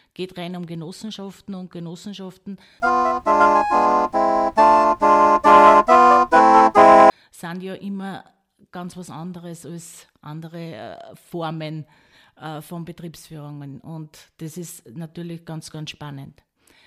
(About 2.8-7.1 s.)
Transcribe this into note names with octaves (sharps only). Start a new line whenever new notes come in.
B3 F4 F5
E5
G#3 D4 F4 E5
F5
G#5
G#3 B3 D4 F4
G#3 C4 E4
A3 D4 F4 A5
G#3 D4 F4
G#3 D4 F4 D5
E5
B3 F4 E5
D5
A3 C4 E4 B4
A4
G#3 C4 E4 G#4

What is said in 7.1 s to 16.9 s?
sind ja immer ganz was anderes als andere äh, Formen von Betriebsführungen. Und das ist natürlich ganz, ganz spannend.